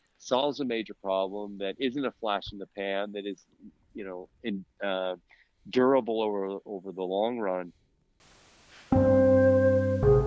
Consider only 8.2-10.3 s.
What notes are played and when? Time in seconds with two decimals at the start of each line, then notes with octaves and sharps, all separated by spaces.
8.92 G2 C4 C5
10.02 A1 C3 G#4